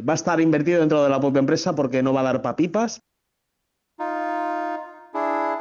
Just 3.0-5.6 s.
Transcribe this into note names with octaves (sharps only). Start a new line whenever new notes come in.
D#4 F4
D4 E4 G#4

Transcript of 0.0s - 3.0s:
Va a estar invertido dentro de la propia empresa porque no va a dar papipas,